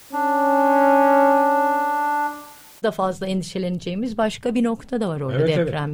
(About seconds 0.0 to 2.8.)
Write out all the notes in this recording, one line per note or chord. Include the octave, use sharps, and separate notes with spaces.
C#4 D4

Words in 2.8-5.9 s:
da fazla endişeleneceğimiz başka bir nokta da var orada Evet, evet. deprem